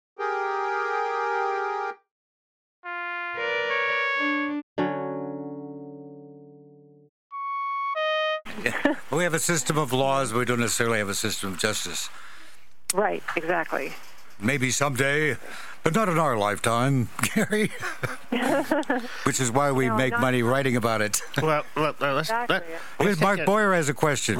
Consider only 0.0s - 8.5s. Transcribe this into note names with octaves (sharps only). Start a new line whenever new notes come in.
G4 G#4 A#4 G5
F4
A#4 B4 D5
C#5
D4
D3 F#3 C#4
C#6
D#5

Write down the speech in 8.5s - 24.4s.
Yeah. We have a system of laws, but we don't necessarily have a system of justice. Right. Exactly. Maybe someday, but not in our lifetime, Gary. Which is why we No, make not- money writing about it. Well, well, well, let's, Exactly. let, let's, Mark a, Boyer has a question.